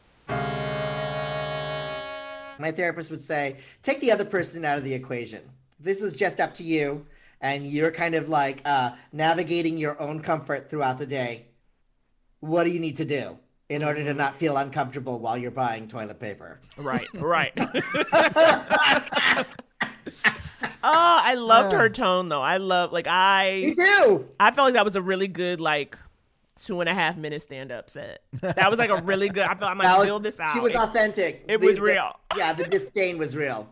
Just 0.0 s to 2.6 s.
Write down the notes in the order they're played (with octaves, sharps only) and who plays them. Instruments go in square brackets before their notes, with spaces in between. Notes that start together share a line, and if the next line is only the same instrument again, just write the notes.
[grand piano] C2 G#3 F5 [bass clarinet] D3 [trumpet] C#4 [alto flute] D#5